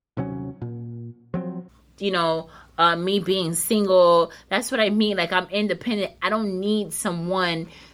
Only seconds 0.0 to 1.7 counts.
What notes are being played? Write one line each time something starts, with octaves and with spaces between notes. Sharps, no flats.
D#1 C3 F#3 C#4
A#2
F3 F#3 C4